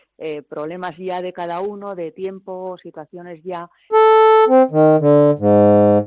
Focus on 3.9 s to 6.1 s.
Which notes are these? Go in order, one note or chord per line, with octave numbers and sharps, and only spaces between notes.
A4
C4
D#3
D3
G#2